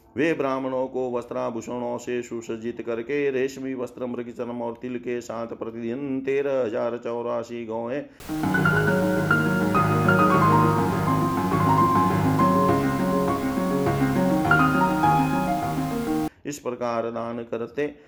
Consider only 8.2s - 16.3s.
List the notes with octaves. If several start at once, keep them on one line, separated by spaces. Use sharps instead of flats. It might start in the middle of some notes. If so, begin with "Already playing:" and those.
D#3
F#2
G#1 F#6
F6
G#3 F#6
F#3 F#6
G#2
G#1
A#3 F6
F#3
G#2
G#1 D#6
A#3
F#3 F6
G#2 D#6
G#1 C#6
C6
A#3 A#5
F3
F#2
G#1
C4 C6
F3
F#2
G#1 C#6
C6
C4 A#5
F3 C6
F#2
G#1
C4
F#3 C6
C#3
C#2
C4
F#3
C#3
C#2 C#6
C4
F#3
C#3
C#2
C4
F#3
D#3
D#2
F6
C4 D#6
F#3
A#5
D#3
D#2 G#5
C4
F#3
D#3 F5
D#2
C4
A#3
D#3